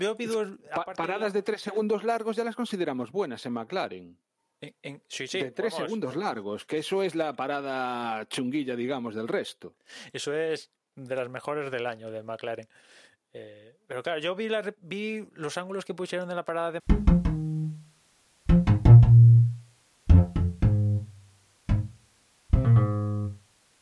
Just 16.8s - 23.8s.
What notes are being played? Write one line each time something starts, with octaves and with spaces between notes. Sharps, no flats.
G#3
F3
D#3
F3
G#2
A#2
A#2
F2
F2
G#2
G#2
C3
A#2
G#2